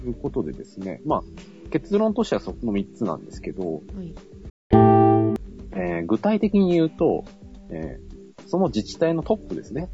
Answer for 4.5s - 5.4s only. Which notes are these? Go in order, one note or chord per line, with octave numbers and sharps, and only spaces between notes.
A2 G4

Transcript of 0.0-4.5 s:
ということでですね、まあ、結論としてはその三つなんですけど、はい。